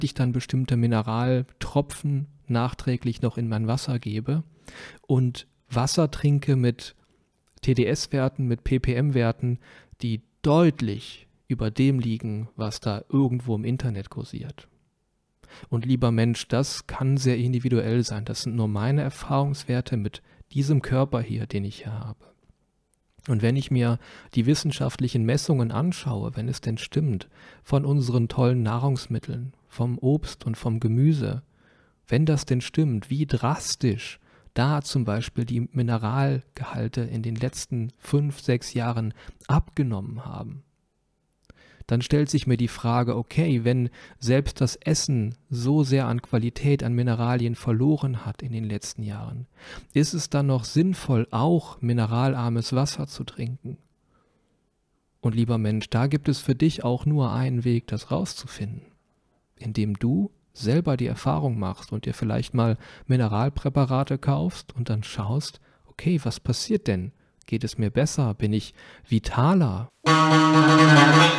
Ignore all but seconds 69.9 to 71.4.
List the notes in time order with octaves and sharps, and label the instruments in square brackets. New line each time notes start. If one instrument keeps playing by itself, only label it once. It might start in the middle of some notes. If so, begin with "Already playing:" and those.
[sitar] D#3 [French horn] D#4
[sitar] D#3
D#3
D3
D#3
D#3
D3
C#3
D3
D#3
E3